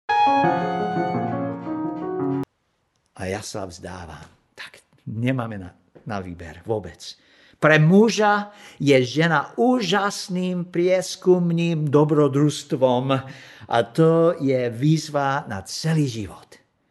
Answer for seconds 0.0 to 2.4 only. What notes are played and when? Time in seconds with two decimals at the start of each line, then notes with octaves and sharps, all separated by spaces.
0.09 A#4 G#5
0.26 C#4
0.44 F3 F#5
0.61 G#4
0.80 G#3
0.96 F3
1.14 A#2
1.32 C#4
1.49 A#4
1.66 D#4
1.84 F3
2.02 F#4
2.19 C#3